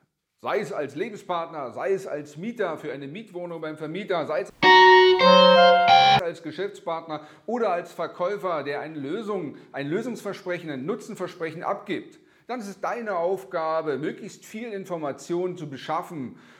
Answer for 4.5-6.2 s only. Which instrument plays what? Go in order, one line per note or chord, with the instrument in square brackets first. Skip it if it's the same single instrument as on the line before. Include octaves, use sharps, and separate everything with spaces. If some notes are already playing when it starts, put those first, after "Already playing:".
[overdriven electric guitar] F#4 [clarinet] A#5
[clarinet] F#3 [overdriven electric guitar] C5
[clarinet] F5
[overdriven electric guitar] C#2 G5